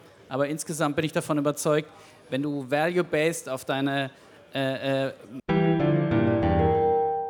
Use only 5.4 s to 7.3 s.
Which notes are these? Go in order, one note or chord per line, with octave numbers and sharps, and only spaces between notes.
E3 G3 E4
E4
D3 F3 D5
E4
G2 A#2 E4
D5
E2 G2 G5
A#4
G5